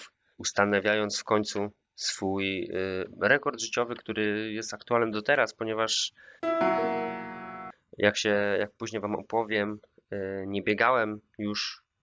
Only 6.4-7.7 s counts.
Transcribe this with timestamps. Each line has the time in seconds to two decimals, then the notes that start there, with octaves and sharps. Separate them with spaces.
6.43 E4
6.61 F#3
6.78 A#3